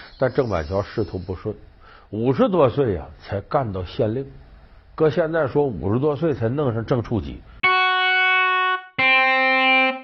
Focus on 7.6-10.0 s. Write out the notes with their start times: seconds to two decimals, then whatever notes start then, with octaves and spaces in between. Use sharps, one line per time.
7.64 F#4
8.99 C4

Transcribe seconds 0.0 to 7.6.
但郑板桥仕途不顺，五十多岁呀才干到县令。搁现在说五十多岁才弄上正处级，